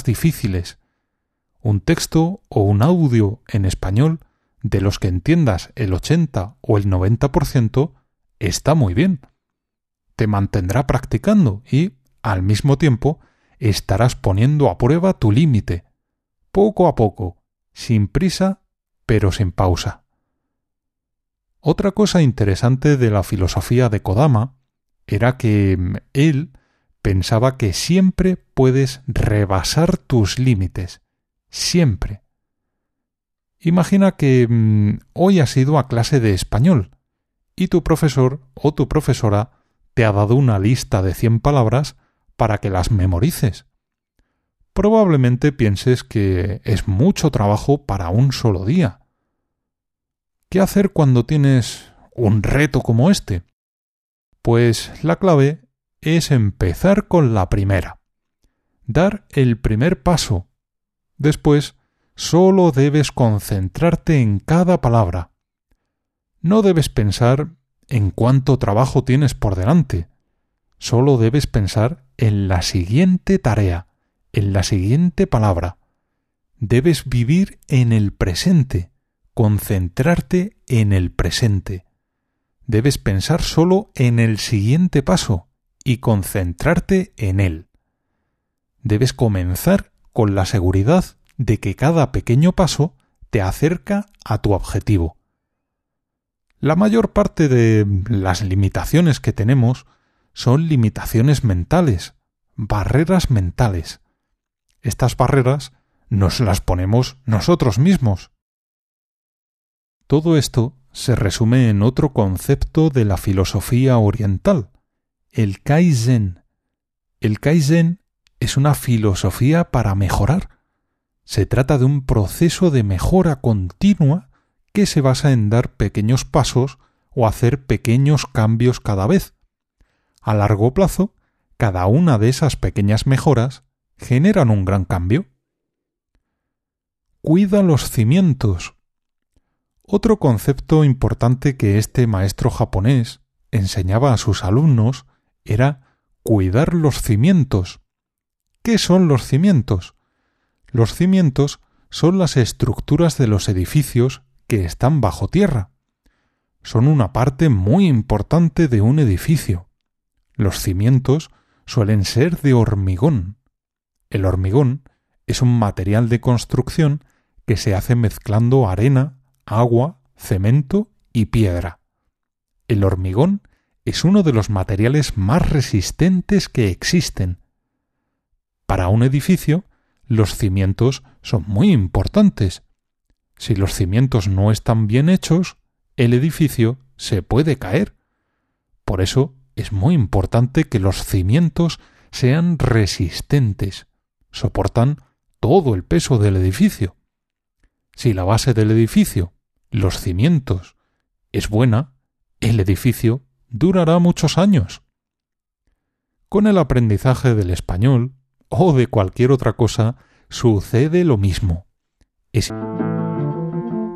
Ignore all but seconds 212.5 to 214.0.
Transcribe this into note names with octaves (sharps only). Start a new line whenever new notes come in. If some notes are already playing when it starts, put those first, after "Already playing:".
Already playing: A2
A3
F3
A2 E3
A3
D3 F3
E3 F3
E3 F3
A#3
F3 A3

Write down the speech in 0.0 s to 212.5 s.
difíciles. Un texto o un audio en español de los que entiendas el 80 o el 90% está muy bien. Te mantendrá practicando y, al mismo tiempo, estarás poniendo a prueba tu límite, poco a poco, sin prisa, pero sin pausa. Otra cosa interesante de la filosofía de Kodama era que mm, él pensaba que siempre puedes rebasar tus límites, siempre. Imagina que mm, hoy has ido a clase de español y tu profesor o tu profesora te ha dado una lista de cien palabras para que las memorices. Probablemente pienses que es mucho trabajo para un solo día. ¿Qué hacer cuando tienes un reto como este? Pues la clave es empezar con la primera. Dar el primer paso. Después, solo debes concentrarte en cada palabra. No debes pensar en cuánto trabajo tienes por delante. Solo debes pensar en la siguiente tarea, en la siguiente palabra. Debes vivir en el presente, concentrarte en el presente. Debes pensar solo en el siguiente paso y concentrarte en él. Debes comenzar con la seguridad de que cada pequeño paso te acerca a tu objetivo. La mayor parte de las limitaciones que tenemos son limitaciones mentales, barreras mentales. Estas barreras nos las ponemos nosotros mismos. Todo esto se resume en otro concepto de la filosofía oriental, el Kaizen. El Kaizen es una filosofía para mejorar. Se trata de un proceso de mejora continua que se basa en dar pequeños pasos o hacer pequeños cambios cada vez. A largo plazo, cada una de esas pequeñas mejoras generan un gran cambio. Cuida los cimientos. Otro concepto importante que este maestro japonés enseñaba a sus alumnos era cuidar los cimientos. ¿Qué son los cimientos? Los cimientos son las estructuras de los edificios que están bajo tierra. Son una parte muy importante de un edificio. Los cimientos suelen ser de hormigón. El hormigón es un material de construcción que se hace mezclando arena, agua, cemento y piedra. El hormigón es uno de los materiales más resistentes que existen. Para un edificio, los cimientos son muy importantes. Si los cimientos no están bien hechos, el edificio se puede caer. Por eso es muy importante que los cimientos sean resistentes, soportan todo el peso del edificio. Si la base del edificio, los cimientos, es buena, el edificio durará muchos años. Con el aprendizaje del español o de cualquier otra cosa sucede lo mismo. Es